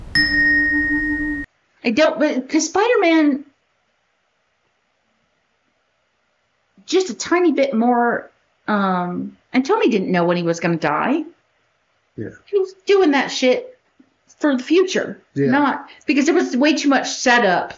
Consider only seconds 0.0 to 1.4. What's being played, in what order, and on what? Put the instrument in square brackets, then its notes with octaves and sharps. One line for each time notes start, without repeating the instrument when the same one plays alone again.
[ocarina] D4 [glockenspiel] A#6